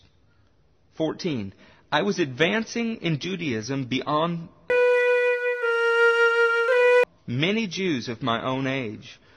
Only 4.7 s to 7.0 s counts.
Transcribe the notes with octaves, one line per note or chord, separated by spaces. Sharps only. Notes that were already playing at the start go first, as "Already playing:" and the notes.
Already playing: B4
A#4
C5
B4